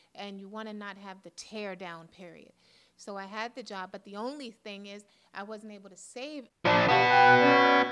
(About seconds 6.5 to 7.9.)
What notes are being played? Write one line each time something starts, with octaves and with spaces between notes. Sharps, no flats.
F3 D4
B3 F#4 G4 F5 A5
G5 F#6
C#4 D5